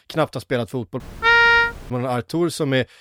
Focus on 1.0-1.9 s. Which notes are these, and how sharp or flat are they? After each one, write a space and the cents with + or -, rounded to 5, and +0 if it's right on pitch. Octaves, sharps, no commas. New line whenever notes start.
A#4 +5